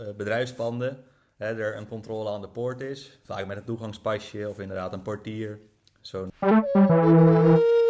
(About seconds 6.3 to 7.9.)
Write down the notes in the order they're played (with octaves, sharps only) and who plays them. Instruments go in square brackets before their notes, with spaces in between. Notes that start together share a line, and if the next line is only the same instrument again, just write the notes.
[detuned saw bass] G3
A3
[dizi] D5
C#5
[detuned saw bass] G3
E3
[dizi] A4
A#4
A4
A#4